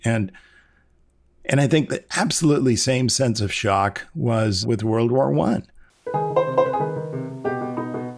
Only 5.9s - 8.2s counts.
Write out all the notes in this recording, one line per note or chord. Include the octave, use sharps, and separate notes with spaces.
B4
D#3 G#4
D#3
C5
C3
C5
C3 B4
G#4
D#3 B4
D#3
C3
C3
B2 G4
B2
B2 D#4
B2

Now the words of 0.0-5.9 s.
And and i think the absolutely same sense of shock was with world war one